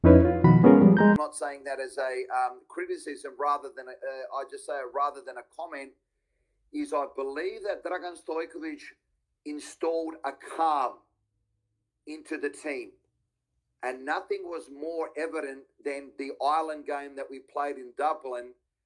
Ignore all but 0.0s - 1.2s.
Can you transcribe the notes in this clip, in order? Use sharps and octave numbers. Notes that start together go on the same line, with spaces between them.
F2 C#4 D#4 E4 B4 C#5
F4
B2 D#3 F3 F#4 B5
G#3 B3 C#4 F4 G#4 A#4
F3 G3
G#3 A#5 G6